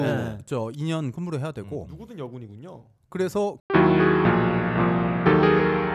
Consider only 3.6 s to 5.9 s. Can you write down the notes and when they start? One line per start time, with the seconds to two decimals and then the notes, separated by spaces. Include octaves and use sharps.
3.70 G4
3.74 D#2 D#3 F#3 E4 F#4
3.99 F#4 G#4
4.25 B1 A#2 F3
4.75 C2 A#2 F3
5.26 D#2 D#3 F#3 G4 A4
5.43 G#4 A#4
5.59 G#4 A#4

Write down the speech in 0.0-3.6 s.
네. 저 2년 근무를 해야 되고 음. 누구든 여군이군요. 그래서